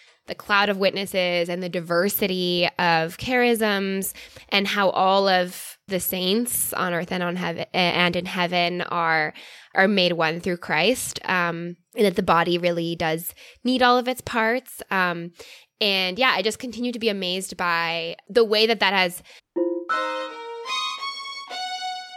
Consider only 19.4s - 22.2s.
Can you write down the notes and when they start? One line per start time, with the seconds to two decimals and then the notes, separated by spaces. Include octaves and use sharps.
19.56 E4 F4 C5
19.89 D#4 C5 D#5 E6 F#6
20.30 A#4
20.66 C6 C#6 D#6
21.00 C#6
21.48 F#5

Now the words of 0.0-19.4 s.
the cloud of witnesses and the diversity of charisms and how all of the saints on earth and on heaven and in heaven are are made one through Christ. Um, and that the body really does need all of its parts. Um, and yeah, I just continue to be amazed by the way that that has